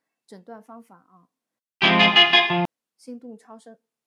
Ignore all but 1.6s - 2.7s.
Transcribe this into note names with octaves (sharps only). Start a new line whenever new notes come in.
F3 G#3 C4 E4 G4
F4 G#4
F4 G#4
F4 G#4
F3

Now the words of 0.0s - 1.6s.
诊断方法啊。